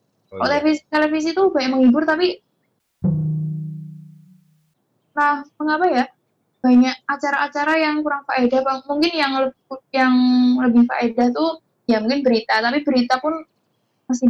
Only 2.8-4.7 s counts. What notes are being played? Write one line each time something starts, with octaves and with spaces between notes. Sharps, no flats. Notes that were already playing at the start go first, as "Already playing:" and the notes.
D#3 F#3